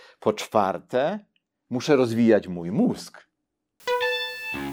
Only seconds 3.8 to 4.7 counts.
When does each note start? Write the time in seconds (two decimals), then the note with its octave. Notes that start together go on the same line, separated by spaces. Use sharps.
3.88 B4
4.02 A5
4.54 C#2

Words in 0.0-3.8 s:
Po czwarte, muszę rozwijać mój mózg.